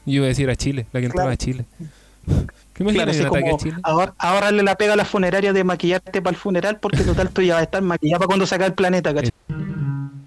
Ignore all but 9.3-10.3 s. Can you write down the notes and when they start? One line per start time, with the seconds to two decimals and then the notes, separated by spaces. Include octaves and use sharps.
9.49 D#3
9.59 G3
9.69 D#3
9.78 C#3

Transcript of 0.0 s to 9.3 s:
Yo iba a decir a Chile, la que entraba Claro. a Chile. ¿Qué claro, así como a Chile? ahora, ahorrarle la pega a la funeraria de maquillarte para el funeral porque total tú ya vas a estar maquillada para cuando saca el planeta, ¿cachai?